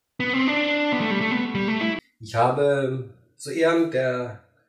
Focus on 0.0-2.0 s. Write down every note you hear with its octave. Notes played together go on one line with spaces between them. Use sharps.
B3
C4
D4
B3
A3
G3
A3
B3
G3
A3
E4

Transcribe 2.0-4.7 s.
ich habe zu Ehren der